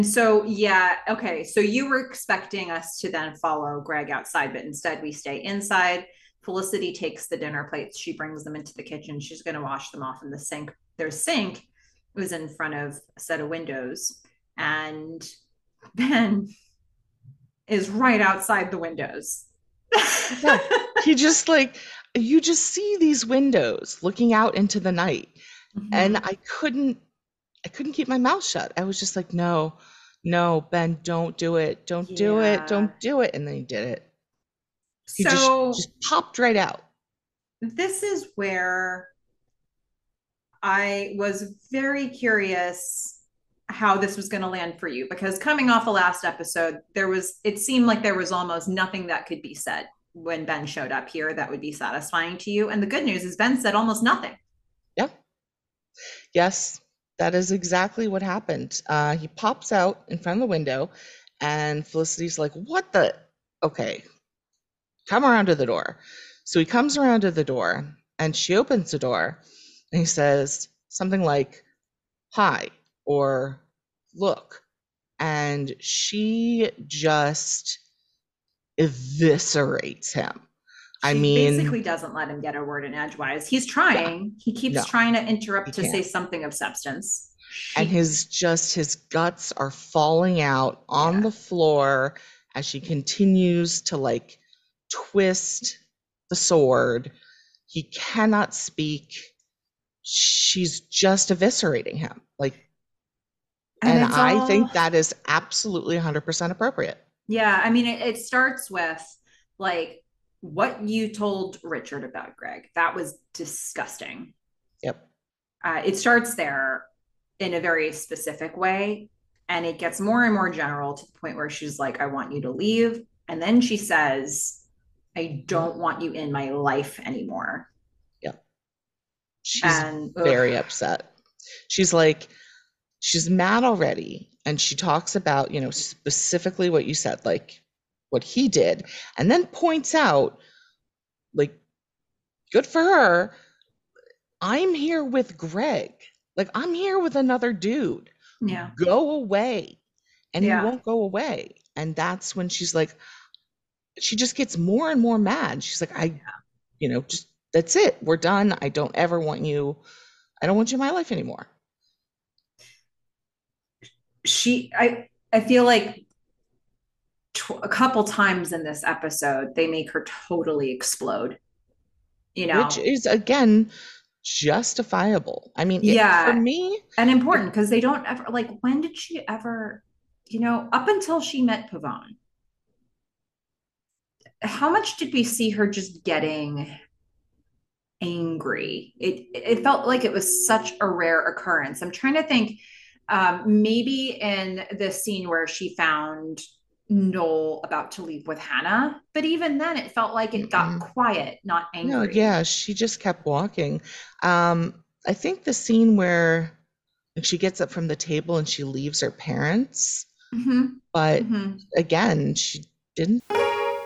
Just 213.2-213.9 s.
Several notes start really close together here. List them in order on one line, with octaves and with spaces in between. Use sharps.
G#4 A#4 C#5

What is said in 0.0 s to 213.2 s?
so, yeah. Okay. So you were expecting us to then follow Greg outside, but instead we stay inside. Felicity takes the dinner plates. She brings them into the kitchen. She's going to wash them off in the sink. Their sink was in front of a set of windows. And Ben is right outside the windows. Yeah. he just like you just see these windows looking out into the night. Mm-hmm. and i couldn't i couldn't keep my mouth shut. I was just like no no ben don't do it. Don't do it. Don't do it. And then he did it. He so just just popped right out. This is where I was very curious how this was going to land for you because coming off the last episode, there was it seemed like there was almost nothing that could be said when Ben showed up here that would be satisfying to you. And the good news is Ben said almost nothing. yeah. Yes that is exactly what happened. Uh he pops out in front of the window and felicity's like what the okay. Come around to the door. So he comes around to the door and she opens the door and he says something like hi or look. And she just eviscerates him I mean- basically doesn't let him get a word in edgewise. He's trying. He keeps No. trying to interrupt to say can't. something of substance. and his just his guts are falling out on Yeah. the floor as she continues to like twist the sword he cannot speak she's just eviscerating him like and, it's i all- think that is absolutely 100% appropriate Yeah, I mean, it, it starts with like what you told Richard about Greg. That was disgusting. yep Uh, it starts there in a very specific way, and it gets more and more general to the point where she's like, I want you to leave. And then she says, I don't want you in my life anymore. Yeah. She's And ugh, very upset. She's like, she's mad already. And she talks about, you know, specifically what you said, like what he did, and then points out, like, good for her. I'm here with Greg. Like, I'm here with another dude. yeah. Go away. And Yeah. he won't go away. And that's when she's like, she just gets more and more mad. She's like, I, you know, just that's it. We're done. I don't ever want you. I don't want you in my life anymore. She i i feel like tw- a couple times in this episode they make her totally explode you know Which is again justifiable. I mean, it- Yeah. for me, and important because they don't ever like when did she ever you know up until she met Pavone how much did we see her just getting angry it it felt like it was such a rare occurrence i'm trying to think Um, maybe in the scene where she found Noel about to leave with Hannah, but even then it felt like it got Mm-mm. quiet, not angry. No, yeah, she just kept walking. Um, I think the scene where like, she gets up from the table and she leaves her parents, Mhm, but mhm. again, she didn't